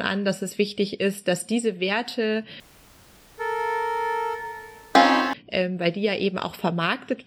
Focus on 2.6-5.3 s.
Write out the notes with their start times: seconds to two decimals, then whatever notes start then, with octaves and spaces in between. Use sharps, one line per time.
3.39 A4 A#4
4.95 C4 C#4 D#4 F4 B5 G6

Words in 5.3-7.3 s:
ähm, weil die ja eben auch vermarktet